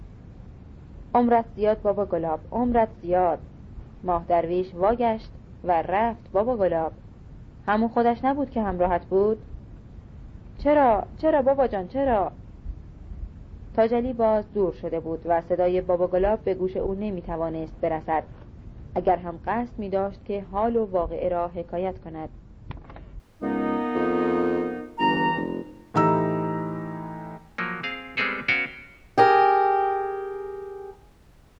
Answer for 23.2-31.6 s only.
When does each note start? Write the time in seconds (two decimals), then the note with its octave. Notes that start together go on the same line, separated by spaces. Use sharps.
23.42 C#2 A#3 B3 D#4
23.95 F2
24.99 G1 C#2 E3 A#5
25.36 F1
25.94 A2 E3 D#4 G4 A#5 E6
27.58 F3 F#3 A#3
27.83 C4 G#4 F5
28.17 G3 G#3 B3 C4 G#4 A4
28.48 B3 C#4 F#4 F5 G5
29.18 G4 G#4 A#4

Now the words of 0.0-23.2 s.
عمرت زیاد بابا گلاب. عمرت زیاد. ماه درویش واگشت و رفت بابا گلاب. همون خودش نبود که همراهت بود. چرا؟ چرا بابا جان؟ چرا؟ تاجلی باز دور شده بود و صدای بابا گلاب به گوش او نمی توانست برسد. اگر هم قصد می داشت که حال و واقعه را حکایت کند.